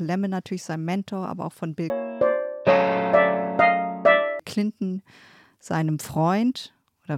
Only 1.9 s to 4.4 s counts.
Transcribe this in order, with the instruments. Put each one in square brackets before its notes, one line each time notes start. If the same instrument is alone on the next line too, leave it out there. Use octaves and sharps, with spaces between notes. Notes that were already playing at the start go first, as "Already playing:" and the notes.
Already playing: [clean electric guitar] A#3 E4 [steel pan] C#5
[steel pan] C5 D5
[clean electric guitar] F#3 A3 C#4 F4 A4 [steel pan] C#5 D#5
[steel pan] D5 E5
D#5 F5
D5 E5